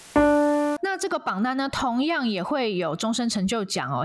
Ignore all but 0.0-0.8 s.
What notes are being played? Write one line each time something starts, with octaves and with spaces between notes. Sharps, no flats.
D4